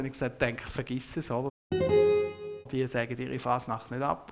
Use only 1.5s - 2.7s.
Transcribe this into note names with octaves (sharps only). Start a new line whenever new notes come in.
F#4
C5
G#4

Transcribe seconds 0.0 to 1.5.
Dann habe ich gesagt, denke, vergiss es, oder?